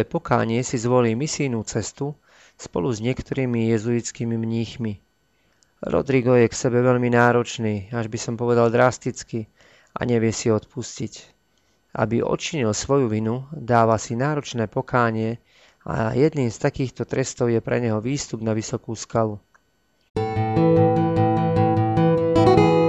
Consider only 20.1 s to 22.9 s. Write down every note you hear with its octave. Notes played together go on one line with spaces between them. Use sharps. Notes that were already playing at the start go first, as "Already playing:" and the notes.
A2 A4
A2
E3
A2
E3
A2
E3
A2
A2
E3
E3
A2 E4
F#4
E3 G#4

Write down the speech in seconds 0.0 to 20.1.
pokánie si zvolí misijnú cestu spolu s niektorými jezuitskými mníchmi. Rodrigo je k sebe veľmi náročný, až by som povedal drasticky a nevie si odpustiť. Aby odčinil svoju vinu, dáva si náročné pokánie a jedným z takýchto trestov je pre neho výstup na vysokú skalu.